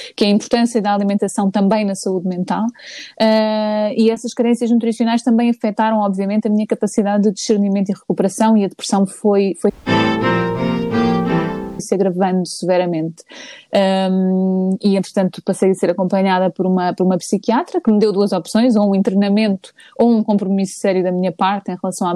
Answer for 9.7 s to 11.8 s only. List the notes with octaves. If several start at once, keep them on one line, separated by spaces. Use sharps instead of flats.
A2 E3 G3 C4 A4
A#2 F3 C4 A#4
C3 F3 A#3 A#4
A2 F3 A#3 G4
E3 G3 C4 A4